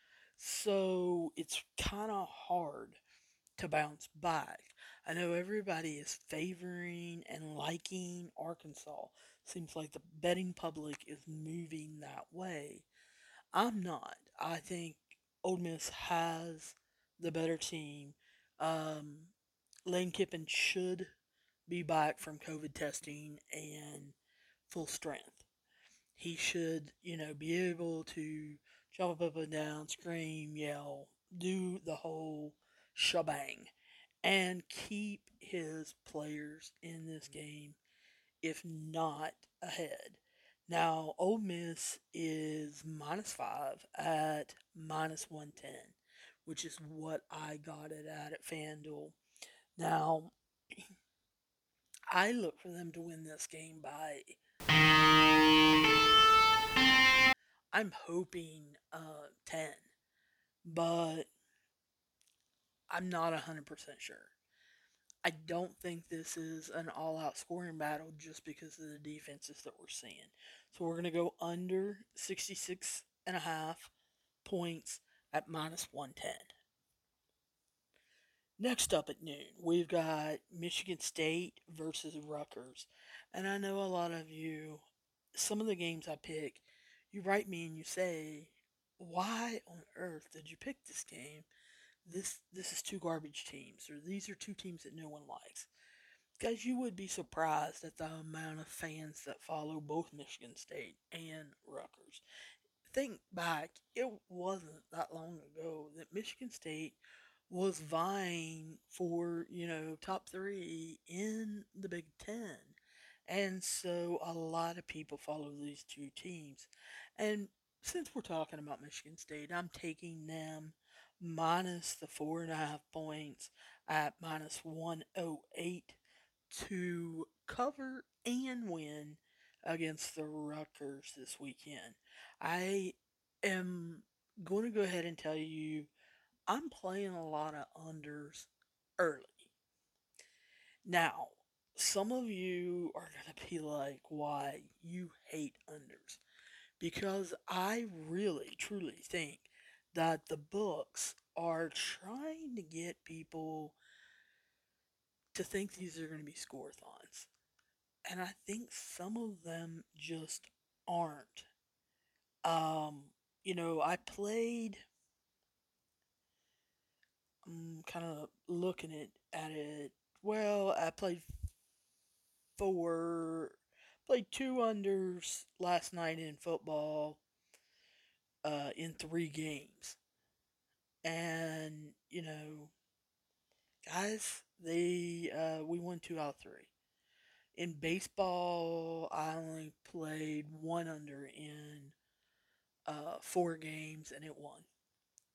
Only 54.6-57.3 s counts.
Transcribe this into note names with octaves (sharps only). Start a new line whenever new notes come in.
D#3
A4
C4